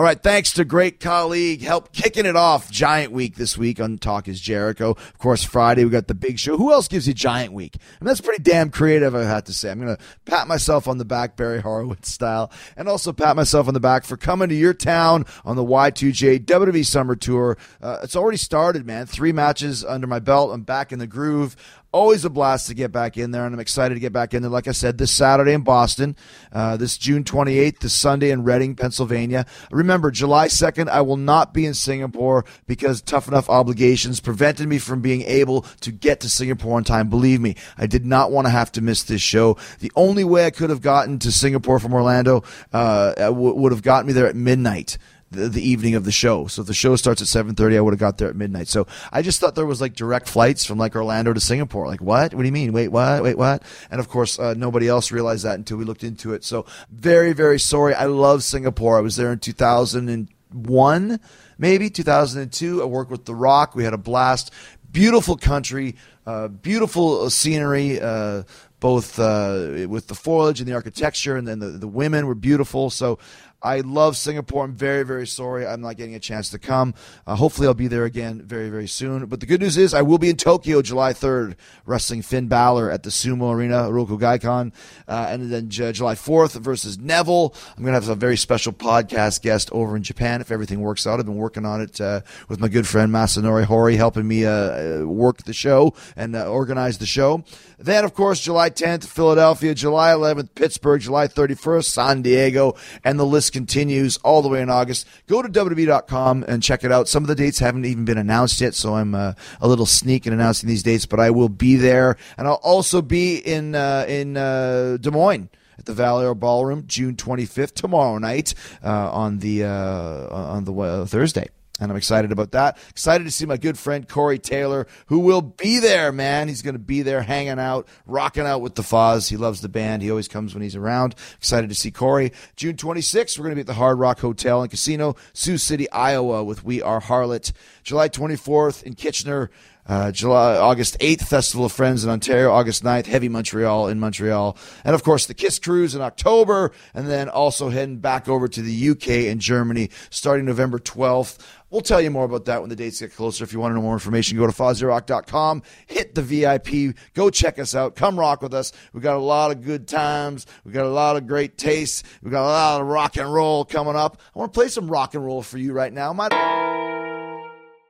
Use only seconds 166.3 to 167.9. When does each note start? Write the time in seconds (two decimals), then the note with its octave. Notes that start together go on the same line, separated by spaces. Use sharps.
166.31 E3 A#4